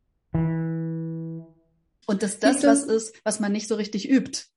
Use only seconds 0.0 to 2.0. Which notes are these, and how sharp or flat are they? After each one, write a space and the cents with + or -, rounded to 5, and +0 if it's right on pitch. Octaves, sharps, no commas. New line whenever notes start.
E3 -15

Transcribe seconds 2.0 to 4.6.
Und dass das was ist, was man nicht so richtig übt.